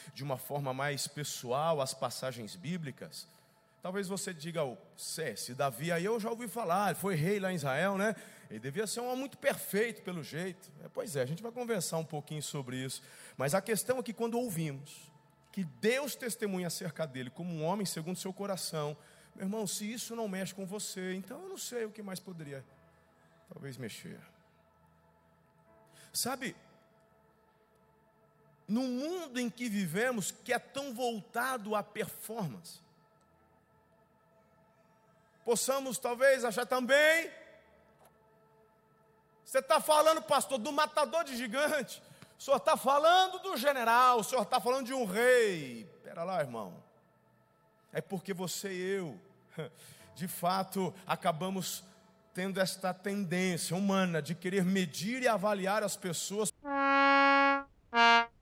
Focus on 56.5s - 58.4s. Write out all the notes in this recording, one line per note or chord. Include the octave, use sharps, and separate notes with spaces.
C#4
A#3